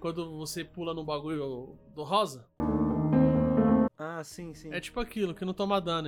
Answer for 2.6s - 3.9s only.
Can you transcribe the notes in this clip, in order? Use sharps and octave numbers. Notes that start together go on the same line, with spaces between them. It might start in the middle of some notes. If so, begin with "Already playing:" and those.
Already playing: D#2 D4 D#4
A3
D#3
D#2 C4
D#2
A3 A#3
C4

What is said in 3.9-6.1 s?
Ah, sim, sim. É tipo aquilo, que não toma dano.